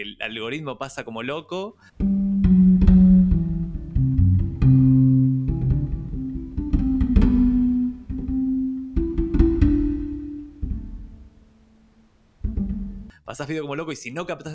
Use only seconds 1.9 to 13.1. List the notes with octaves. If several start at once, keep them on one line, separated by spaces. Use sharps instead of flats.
G3
F#3
G3
F#3
E3
D3
C3
F#2
E2
C3
E3
C3
D3
E3
C4
E4
D4
D4
C4
B3
A3
B3
C4
B3
C4
E4
E4
D4
E4
D4
B3
A3
A3
G3
A3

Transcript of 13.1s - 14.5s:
pasas video como loco y si no captas